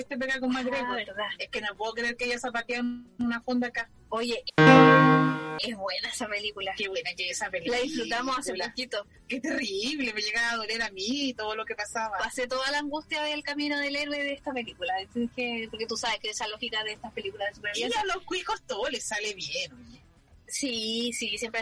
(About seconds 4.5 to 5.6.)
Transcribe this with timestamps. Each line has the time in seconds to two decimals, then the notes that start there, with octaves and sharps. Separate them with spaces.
4.58 D#3
4.67 C4
4.76 D#3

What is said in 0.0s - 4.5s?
esté pegada con Ah, McGregor. verdad. es que no puedo creer que ella zapatea en una fonda acá. Oye,